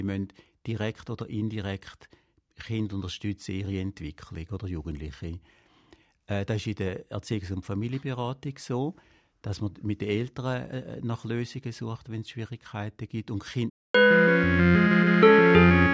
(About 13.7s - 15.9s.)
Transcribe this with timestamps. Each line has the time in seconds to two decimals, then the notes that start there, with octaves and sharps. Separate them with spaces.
13.94 G#3 B4
14.11 F3
14.27 C#4
14.43 F2
14.59 F3
14.75 G#3
14.91 F3
15.07 G#3
15.22 C#4 A4
15.38 F3
15.54 F2 G#4
15.71 C#4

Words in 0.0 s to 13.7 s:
müssen direkt oder indirekt Kinder unterstützen, ihre Entwicklung oder Jugendliche. Äh, das ist in der Erziehungs- und Familienberatung so dass man mit den Eltern äh, nach Lösungen sucht, wenn es Schwierigkeiten gibt und Kind